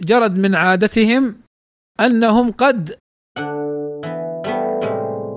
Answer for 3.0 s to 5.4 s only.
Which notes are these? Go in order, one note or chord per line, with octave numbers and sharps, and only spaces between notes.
D3 D4 F#5
E3 B3
G3 A3 B3
A2 C3 G3 G#3